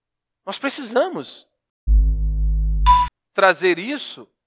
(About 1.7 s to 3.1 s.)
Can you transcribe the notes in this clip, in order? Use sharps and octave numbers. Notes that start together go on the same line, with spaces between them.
G#1
B5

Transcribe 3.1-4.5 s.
trazer isso